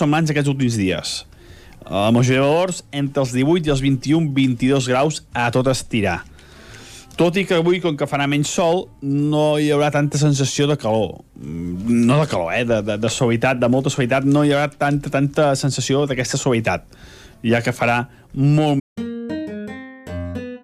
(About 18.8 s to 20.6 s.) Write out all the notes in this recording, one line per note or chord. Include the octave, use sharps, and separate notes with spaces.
A#3
D#4
G#3
C4
F2
B3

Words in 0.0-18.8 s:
semblants aquests últims dies. A la majoria de valors entre els 18 i els 21-22 graus a tot estirar. Tot i que avui, com que farà menys sol, no hi haurà tanta sensació de calor. Mm, No de calor, eh? De, de, de suavitat, de molta suavitat. No hi haurà tanta, tanta sensació d'aquesta suavitat, ja que farà molt